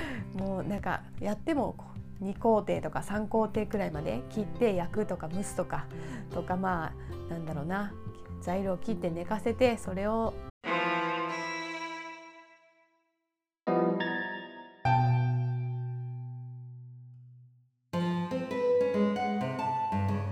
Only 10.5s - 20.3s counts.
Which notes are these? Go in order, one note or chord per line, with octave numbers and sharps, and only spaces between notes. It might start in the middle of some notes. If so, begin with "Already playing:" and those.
E3 F3
E4
F3 G3 B3 E4 D#5
A#5 G#6 A6
B2 G5 A5
F3
C4
B4
C#4
G#3
F#5
C3
A5
G2
C#3